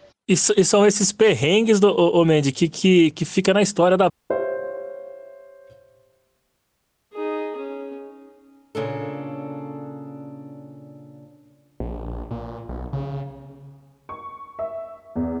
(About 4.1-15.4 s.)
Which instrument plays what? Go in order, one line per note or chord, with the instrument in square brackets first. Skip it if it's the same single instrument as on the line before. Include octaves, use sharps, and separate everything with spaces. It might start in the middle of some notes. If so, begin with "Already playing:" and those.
[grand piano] G4 C5 C#5 E5 F5
[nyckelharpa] D#4 G#4
C#4
[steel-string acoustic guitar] A#2 C#3 D4 A4
[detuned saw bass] A#1
A#2
B1
C#3
[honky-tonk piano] C#6
E5
E2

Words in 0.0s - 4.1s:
E, e, são esses perrengues do o, Mandy que, que, que fica na história da